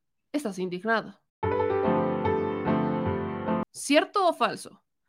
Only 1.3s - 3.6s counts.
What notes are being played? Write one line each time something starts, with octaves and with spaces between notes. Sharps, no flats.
G2 A4
B4
A4
G4
D3 F3 A3 C4
G4
G2 A4
D3 F3 A3 C4
G2
F3 A3 C4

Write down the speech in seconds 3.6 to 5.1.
¿Cierto o falso?